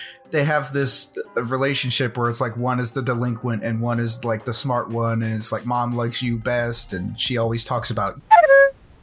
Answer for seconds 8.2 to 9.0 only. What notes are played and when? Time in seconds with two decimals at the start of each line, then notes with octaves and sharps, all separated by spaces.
8.31 A5
8.37 F5
8.42 D#5
8.48 C#5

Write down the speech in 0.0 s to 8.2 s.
they have this relationship where it's like one is the delinquent and one is like the smart one and it's like mom likes you best and she always talks about